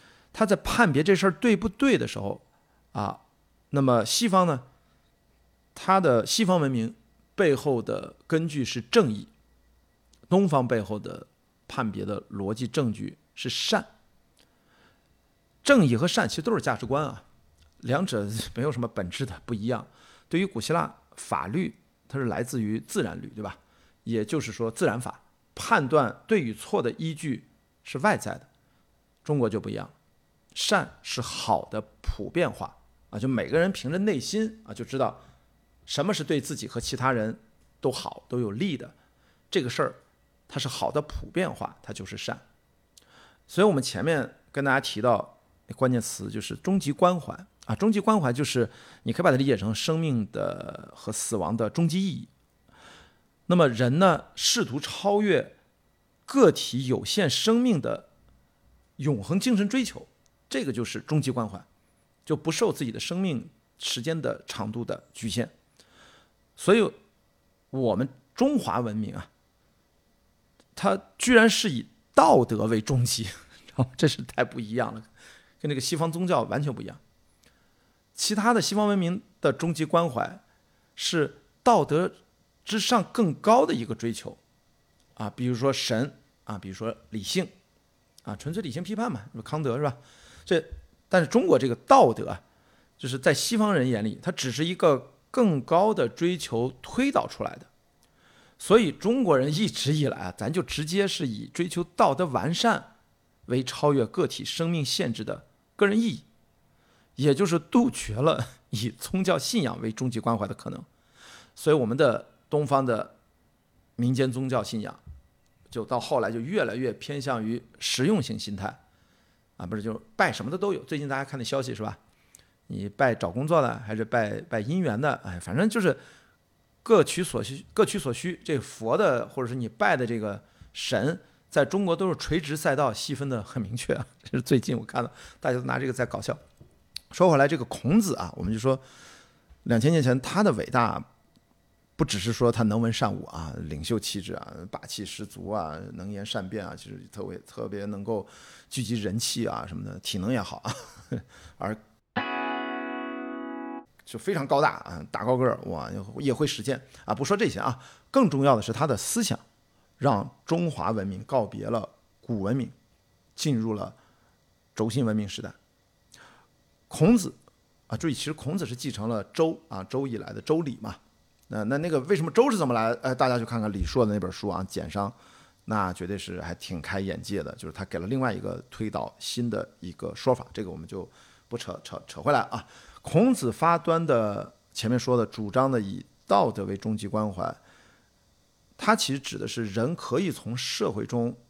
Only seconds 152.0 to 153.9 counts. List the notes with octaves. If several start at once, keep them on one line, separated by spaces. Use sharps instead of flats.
B3 C#4 E4 F#4 G#4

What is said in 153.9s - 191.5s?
就非常高大啊，大高个儿哇，也会实践啊。不说这些啊，更重要的是他的思想，让中华文明告别了古文明，进入了轴心文明时代。孔子啊，注意，其实孔子是继承了周啊，周以来的周礼嘛。那那那个为什么周是怎么来？哎，大家去看看李硕的那本书啊，《简商》，那绝对是还挺开眼界的，就是他给了另外一个推导新的一个说法。这个我们就不扯扯扯回来啊。孔子发端的前面说的主张的以道德为终极关怀，它其实指的是人可以从社会中